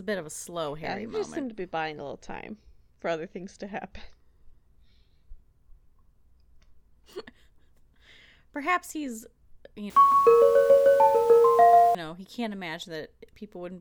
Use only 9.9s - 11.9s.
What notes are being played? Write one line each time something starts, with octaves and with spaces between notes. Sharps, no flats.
C#6
C#6
A#4
C#5
C#5
C#5
C#5
A5
A#4
A#4
C6
F5
F5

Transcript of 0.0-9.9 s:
a bit of a slow Yeah, Harry he moment. just seemed to be buying a little time for other things to happen. Perhaps he's, you